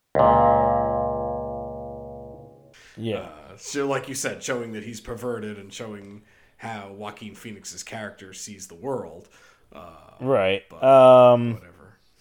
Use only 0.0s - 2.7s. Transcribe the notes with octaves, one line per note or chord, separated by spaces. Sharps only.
C#2 A#2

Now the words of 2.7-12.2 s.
Yeah, uh, so like you said, showing that he's perverted and showing how Joaquin Phoenix's character sees the world. Uh, right. Um, whatever.